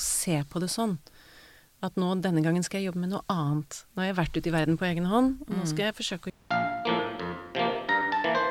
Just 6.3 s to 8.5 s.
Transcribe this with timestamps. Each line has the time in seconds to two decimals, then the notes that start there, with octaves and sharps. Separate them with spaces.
6.51 A#1 F5
6.85 A2 F3 A#3
7.19 F2
7.55 C3 F3 A#3
7.89 G2 A#5
8.12 A5
8.24 E3 A#3
8.35 C5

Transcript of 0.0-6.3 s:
å se på det sånn. At nå, denne gangen skal jeg jobbe med noe annet. Nå har jeg vært ute i verden på egen hånd, og nå skal jeg forsøke